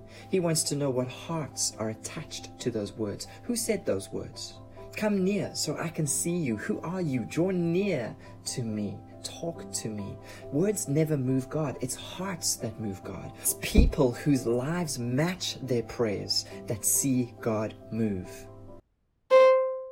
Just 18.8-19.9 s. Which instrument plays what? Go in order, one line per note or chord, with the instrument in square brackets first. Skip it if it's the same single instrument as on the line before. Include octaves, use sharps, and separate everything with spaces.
[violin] C5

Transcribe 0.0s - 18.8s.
He wants to know what hearts are attached to those words. Who said those words? Come near so I can see you. Who are you? Draw near to me. Talk to me. Words never move God. It's hearts that move God. It's people whose lives match their prayers that see God move.